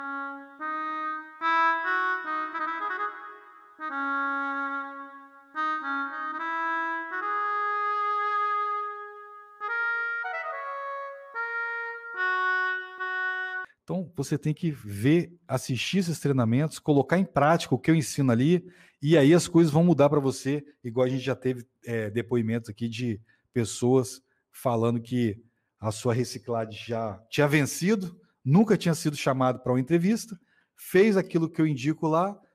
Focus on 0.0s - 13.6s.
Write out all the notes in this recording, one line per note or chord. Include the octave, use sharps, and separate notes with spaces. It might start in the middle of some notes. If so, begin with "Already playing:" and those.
Already playing: C#4
D#4
E4
F#4
D#4
E4
D#4
E4
G#4
F#4
G#4
D#4
C#4
D#4
C#4
D#4
D#4
E4
F#4
G#4
G#4
A#4
F#5
E5
D#5
C#5
A#4
F#4
F#4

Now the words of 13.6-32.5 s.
Então você tem que ver, assistir esses treinamentos, colocar em prática o que eu ensino ali, e aí as coisas vão mudar para você, igual a gente já teve é, depoimentos aqui de pessoas falando que a sua reciclagem já tinha vencido, nunca tinha sido chamado para uma entrevista, fez aquilo que eu indico lá